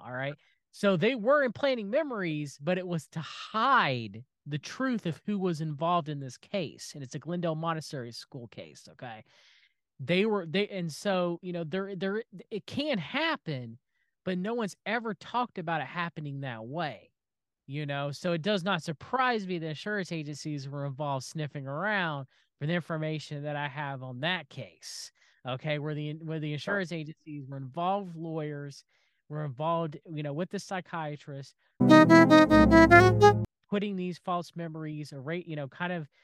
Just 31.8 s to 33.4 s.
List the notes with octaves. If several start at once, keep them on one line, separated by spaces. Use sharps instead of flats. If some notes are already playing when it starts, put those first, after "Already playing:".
Already playing: C3 E3 G3 B3
D#4
B2 G#3 C4 E4
D#4
C2 A#2 F#3 A3 C4 D#4
E4
A2 F3 G#3 F4
F#4
G#4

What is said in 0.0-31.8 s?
All right. So they were implanting memories, but it was to hide the truth of who was involved in this case. And it's a Glendale Montessori school case. Okay. They were they and so you know there there it can happen, but no one's ever talked about it happening that way. You know, so it does not surprise me that insurance agencies were involved sniffing around for the information that I have on that case. Okay, where the where the insurance agencies were involved, lawyers were involved, you know, with the psychiatrist,